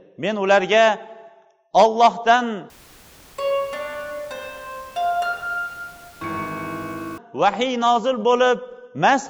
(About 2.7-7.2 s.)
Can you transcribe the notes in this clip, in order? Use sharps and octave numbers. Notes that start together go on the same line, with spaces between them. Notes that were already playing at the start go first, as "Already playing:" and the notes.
C#5
D4
C5
F5
F6
G#1 E3 C#6 C#7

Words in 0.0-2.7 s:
Men ularga ollohdan